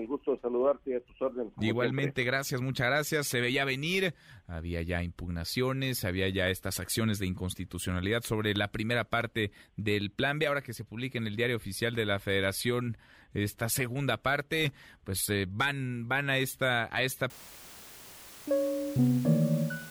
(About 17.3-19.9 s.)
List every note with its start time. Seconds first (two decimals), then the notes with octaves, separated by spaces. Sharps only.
18.47 D4 C#5
18.96 C3 B3
19.25 D#3 E3 A3 A#3 C#5 D5
19.70 F#6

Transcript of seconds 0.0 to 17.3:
el gusto de saludarte y a tus órdenes. Igualmente, gracias, muchas gracias. Se veía venir, había ya impugnaciones, había ya estas acciones de inconstitucionalidad sobre la primera parte del Plan B, ahora que se publica en el Diario Oficial de la Federación esta segunda parte, pues eh, van van a esta a esta